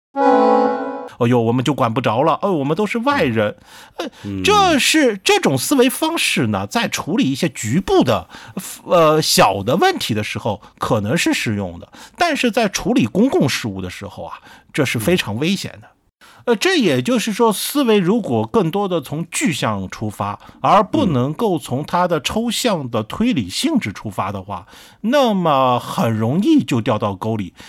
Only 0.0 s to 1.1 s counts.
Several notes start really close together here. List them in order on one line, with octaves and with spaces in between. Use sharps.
C#4 B4 C4 A3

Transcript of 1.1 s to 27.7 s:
哦呦，我们就管不着了。哦，我们都是外人。呃，这是这种思维方式呢，在处理一些局部的呃小的问题的时候，可能是适用的，但是在处理公共事务的时候啊，这是非常危险的。呃，这也就是说，思维如果更多的从具象出发，而不能够从它的抽象的推理性质出发的话，那么很容易就掉到沟里。